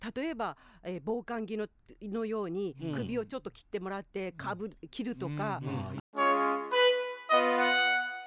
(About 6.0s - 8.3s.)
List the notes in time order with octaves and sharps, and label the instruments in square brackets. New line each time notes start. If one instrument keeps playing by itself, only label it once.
[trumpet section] G#3 C#4 F4 C#5
B4
B3 F4 D#5
F#5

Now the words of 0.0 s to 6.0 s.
例えば、えー防寒着ののようにうん。首をちょっと切ってもらってかぶる切るとか、うん。